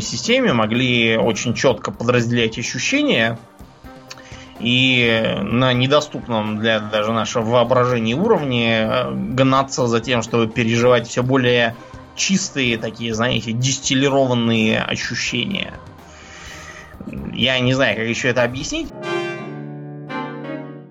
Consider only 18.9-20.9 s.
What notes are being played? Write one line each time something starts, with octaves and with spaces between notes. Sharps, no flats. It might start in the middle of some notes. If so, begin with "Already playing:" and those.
Already playing: D2 C3 F3 G#3 C#4
F4 G4
D3 F#3 A3
D3 F#3 A#3 C4 D4
C#4 D#4